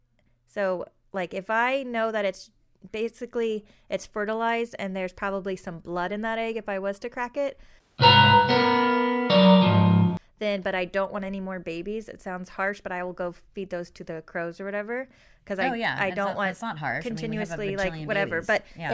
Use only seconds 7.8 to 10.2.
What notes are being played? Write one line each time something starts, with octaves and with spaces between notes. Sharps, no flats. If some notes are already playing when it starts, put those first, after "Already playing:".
C2 G#2 B4 A#5
B3 A#4
F#3 A#4 D5
G#2 F3